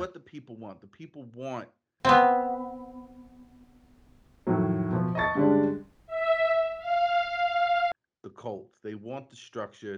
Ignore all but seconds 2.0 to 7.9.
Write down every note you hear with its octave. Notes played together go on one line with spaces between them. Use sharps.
B3 C4
F2 A2 D#3 F#3
B2 F3
D#5 A5 C#6 A6
G2 D3 G3 G#3 C#4 D4
E5
F5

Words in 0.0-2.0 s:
what the people want. The people want